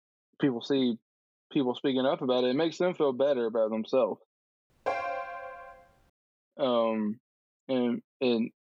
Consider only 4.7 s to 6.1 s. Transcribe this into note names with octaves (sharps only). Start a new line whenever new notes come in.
C5 C#5 F5 G5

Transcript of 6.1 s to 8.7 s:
Um, and and